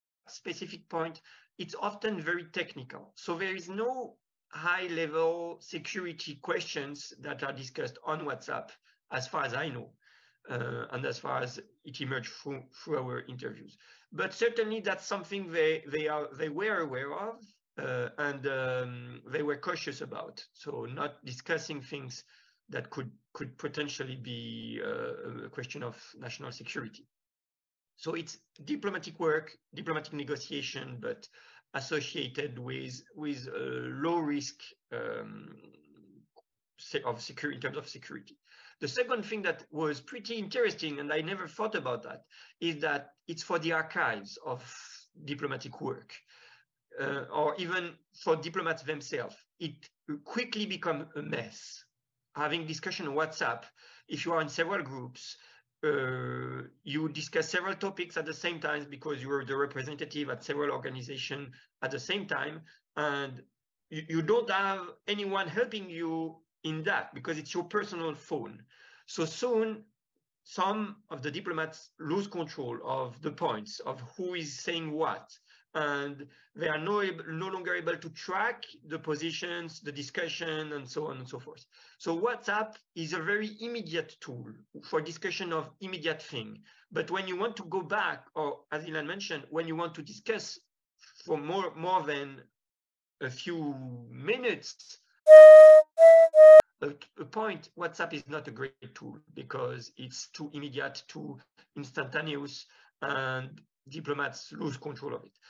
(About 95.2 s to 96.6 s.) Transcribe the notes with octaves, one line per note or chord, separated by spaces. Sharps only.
D#5
E5
D#5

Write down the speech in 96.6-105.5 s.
a, a point, WhatsApp is not a great tool because it's too immediate, too instantaneous, and diplomats lose control of it.